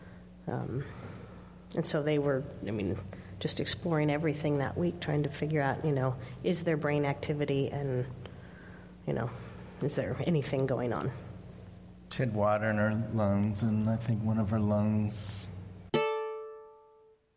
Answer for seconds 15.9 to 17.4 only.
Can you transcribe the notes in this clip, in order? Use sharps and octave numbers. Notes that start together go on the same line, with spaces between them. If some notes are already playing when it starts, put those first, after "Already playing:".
A4 D5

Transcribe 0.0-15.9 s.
Um, and so they were, I mean, just exploring everything that week, trying to figure out, you know, is there brain activity and, you know, is there anything going on? She had water in her lungs, and I think one of her lungs,